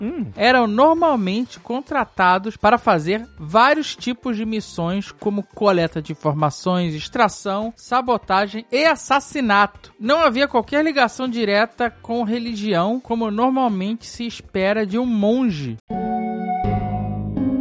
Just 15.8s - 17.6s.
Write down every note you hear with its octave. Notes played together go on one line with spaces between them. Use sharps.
F#3 A3 F#5
G#1 G#2 G3
G#3 C4 C#4